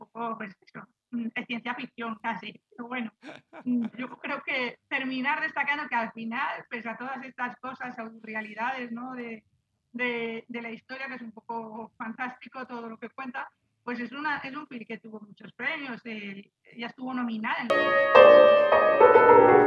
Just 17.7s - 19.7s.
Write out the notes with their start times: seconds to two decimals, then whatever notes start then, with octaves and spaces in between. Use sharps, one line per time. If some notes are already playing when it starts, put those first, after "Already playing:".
Already playing: C#5 D#5
18.15 C5 D5
18.72 C#5 D#5
19.00 A4 B4
19.14 A4 B4
19.29 G#4 A#4
19.38 G4 A4
19.48 F#4 G#4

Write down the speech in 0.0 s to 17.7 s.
poco, pues eso, mm, es ciencia ficción casi, pero bueno, mm, yo creo que terminar destacando que al final, pese a todas estas cosas, realidades, ¿no? De, de, de la historia, que es un poco fantástico todo lo que cuenta, pues es, una, es un film que tuvo muchos premios, eh, ella estuvo nominada en